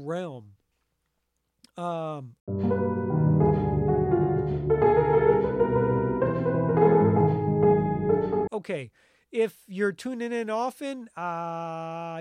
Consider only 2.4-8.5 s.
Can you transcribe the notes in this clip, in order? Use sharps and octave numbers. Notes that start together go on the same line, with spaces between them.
G2
A#3
B4
F#3
F#3
D#3
G2
D2 G#4
D3
D2
F#3 F#4
D2
F4
D3
D2
D2
D2 A4
D2 G#4
D3 A#4
G3 A4
C2 A#4
C2 B4
B2 A#4
C2 B4
C2
B2
E3 C5
C4
B4
E3
E3 A#4
G#4
A4
G#3
G#4
G#2 A4
D#3 G#4
D#3
G#3
F#1 G#4
F#1
F#2
D4 A4
G3
G#4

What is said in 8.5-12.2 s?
okay. If you're tuning in often, uh,